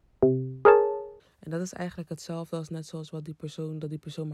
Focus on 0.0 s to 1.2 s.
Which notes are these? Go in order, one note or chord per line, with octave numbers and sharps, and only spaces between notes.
C3
G#4 A#4 C#5 A5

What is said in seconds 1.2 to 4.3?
En dat is eigenlijk hetzelfde als net zoals wat die persoon, dat die persoon me